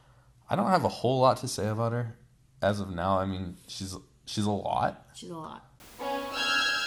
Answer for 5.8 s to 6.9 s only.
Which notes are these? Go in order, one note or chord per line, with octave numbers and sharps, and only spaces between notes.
B3 C#4
E6 F6 G6 G#6